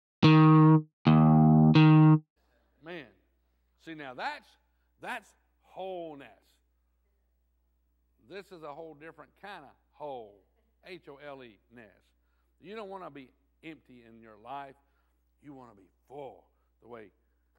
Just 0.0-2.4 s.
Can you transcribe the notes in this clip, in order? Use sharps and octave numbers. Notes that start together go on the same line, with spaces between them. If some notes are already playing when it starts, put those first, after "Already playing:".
D#3
D#2
D#3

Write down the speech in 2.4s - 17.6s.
Man, see now that's that's wholeness. This is a whole different kind of whole. H O L E ness. You don't want to be empty in your life. You want to be full the way